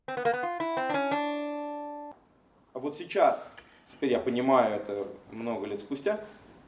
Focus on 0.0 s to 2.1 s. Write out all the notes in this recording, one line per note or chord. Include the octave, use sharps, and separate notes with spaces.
C4
B3
A#3
B3
F4
E4
C4
D4
C#4
D4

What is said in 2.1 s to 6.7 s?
вот сейчас, теперь я понимаю это много лет спустя,